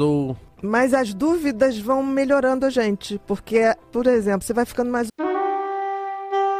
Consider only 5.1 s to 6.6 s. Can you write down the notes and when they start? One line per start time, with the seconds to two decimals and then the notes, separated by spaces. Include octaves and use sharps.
5.19 D#4
5.23 F#4
5.35 G4
6.32 G4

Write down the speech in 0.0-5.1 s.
ou mas as dúvidas vão melhorando a gente, porque, por exemplo, você vai ficando mais